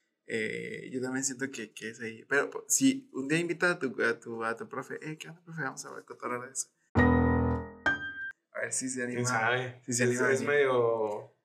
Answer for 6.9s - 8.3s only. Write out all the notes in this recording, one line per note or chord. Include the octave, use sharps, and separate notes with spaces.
E1 B3 A#6
G6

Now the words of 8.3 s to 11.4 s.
A ver si se anima. sabe? Si se anima. Es, medio...